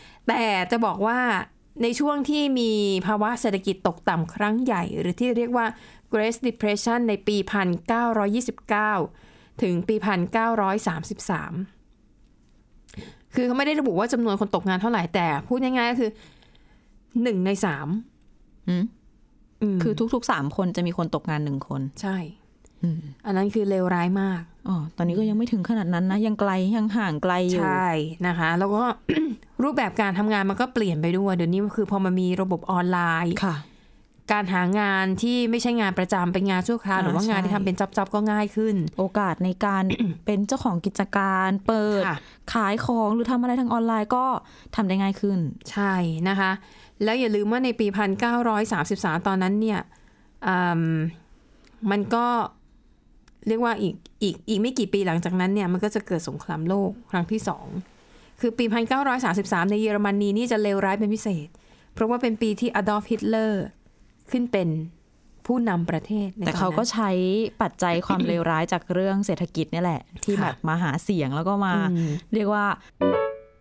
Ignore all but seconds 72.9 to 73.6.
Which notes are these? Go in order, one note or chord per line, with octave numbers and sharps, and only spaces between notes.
F#2 B4 D5
A4 C#5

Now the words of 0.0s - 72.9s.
แต่จะบอกว่าในช่วงที่มีภาวะเศรษฐกิจตกต่ำครั้งใหญ่ หรือที่เรียกว่า Great Depression ในปี 1929 ถึงปี 1933 คือเขาไม่ได้ระบุว่าจำนวนคนตกงานเท่าไหร่แต่พูดง่ายๆก็คือหนึ่งในสามอืมมคือทุกๆสามคนจะมีคนตกงานหนึ่งคน ใช่อืมอันนั้นคือเลวร้ายมากอ๋อตอนนี้ก็ยังไม่ถึงขนาดนั้นนะ ยังไกลยังห่างไกลอยู่ ใช่นะคะ แล้วก็รูปแบบการทำงานมันก็เปลี่ยนไปด้วย เดี๋ยวนี้คือพอมันมีระบบออนไลน์ค่ะการหางานที่ไม่ใช่งานประจำเป็นงานชั่วคราวอ่าหรือว่างานใช่ที่ทำเป็นจับๆก็ง่ายขึ้น โอกาสในการเป็นเจ้าของกิจการเปิดค่ะขายของหรือทำอะไรทางออนไลน์ก็ทำได้ง่ายขึ้นใช่นะคะแล้วอย่าลืมว่าในปี 1933 ตอนนั้นเนี่ย อืมมันก็เรียกว่าอีกอีกอีกไม่กี่ปีหลังจากนั้นเนี่ยมันก็จะเกิดสงครามโลกครั้งที่สองคือปี 1933 ในเยอรมนีนี่จะเลวร้ายเป็นพิเศษ เพราะว่าเป็นปีที่อดอล์ฟฮิตเลอร์ขึ้นเป็นผู้นำประเทศในแต่ตอนเขาก็นั้นใช้ปัจจัยความเลวร้ายจากเรื่องเศรษฐกิจเนี่ยแหละ ที่ค่ะแบบมาหาเสียงแล้วก็มาอืมเรียกว่า